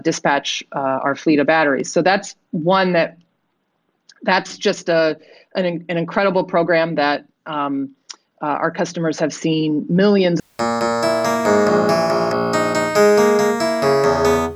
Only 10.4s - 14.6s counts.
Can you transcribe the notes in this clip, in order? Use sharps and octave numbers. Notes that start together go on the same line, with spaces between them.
A#2
A#2
E4
A#3
G#2
A#1
E3
A#1
A#1
D#4
D#4
G#3
A#3
A#3
E4
C#3
E2
B3